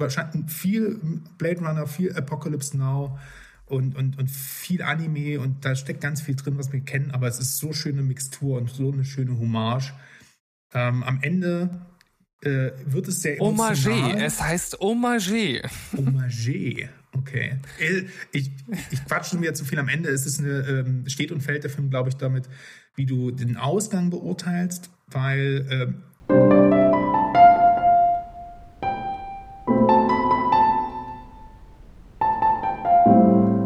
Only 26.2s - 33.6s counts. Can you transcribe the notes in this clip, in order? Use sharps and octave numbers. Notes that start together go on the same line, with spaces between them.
C3 G3 D4 C5
D5
E5
B5
A5
F5
F5
F5
G5
B2 A3 C4 B5
A5
B5
B5
A5
A5
A5
G5
F5
A2 G3 C4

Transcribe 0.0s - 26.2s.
Wahrscheinlich viel Blade Runner, viel Apocalypse Now und, und, und viel Anime. Und da steckt ganz viel drin, was wir kennen. Aber es ist so schöne Mixtur und so eine schöne Hommage. Ähm, am Ende äh, wird es sehr emotional. Hommage. Es heißt Hommage. Hommage. Okay. Äh, ich, ich quatsch schon wieder zu viel am Ende. Es ist eine, ähm, steht und fällt der Film, glaube ich, damit, wie du den Ausgang beurteilst, weil ähm,